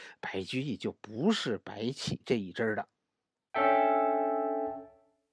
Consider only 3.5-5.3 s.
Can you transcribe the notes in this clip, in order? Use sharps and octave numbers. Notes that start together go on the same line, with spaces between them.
C#4 D4 A4 E5 G5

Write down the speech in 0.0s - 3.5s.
白居易就不是白起这一支的。